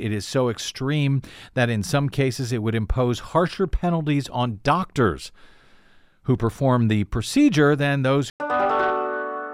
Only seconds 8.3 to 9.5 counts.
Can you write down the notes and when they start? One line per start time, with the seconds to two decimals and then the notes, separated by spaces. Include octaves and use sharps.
8.40 D4
8.50 B3
8.60 G3
8.69 A3
8.79 F#4